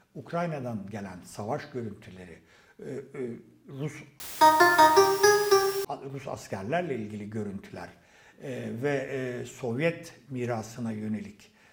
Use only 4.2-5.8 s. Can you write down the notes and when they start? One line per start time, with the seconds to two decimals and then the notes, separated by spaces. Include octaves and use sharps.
4.41 D#4
4.60 F4
4.79 D#4
4.97 G4
5.24 G#4
5.51 G4